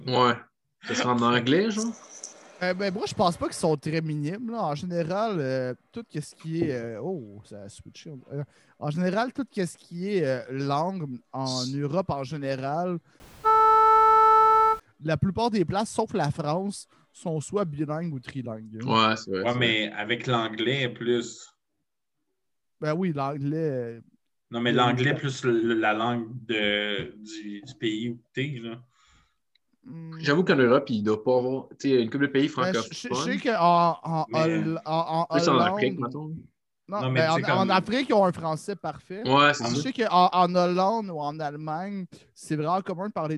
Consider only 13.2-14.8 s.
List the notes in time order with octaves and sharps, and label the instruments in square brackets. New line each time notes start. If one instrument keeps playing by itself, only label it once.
[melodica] A4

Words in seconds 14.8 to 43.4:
la plupart des places, sauf la France, sont soit bilingues ou trilingues. Ouais, c'est vrai. Ouais, mais avec l'anglais plus. Ben oui, l'anglais. Non, mais l'anglais plus la langue de, du, du pays où tu es. Là. Hmm. J'avoue qu'en Europe, il doit pas avoir. Tu sais, une couple de pays ben, je- je francophones. je sais qu'en en, Mais- Holl- en, en en Hollande- Afrique. Non, Non, mais ben, en, comme- en Afrique, ils ont un français parfait. Ouais, c'est Je sais qu'en en Hollande ou en Allemagne, c'est vraiment commun de parler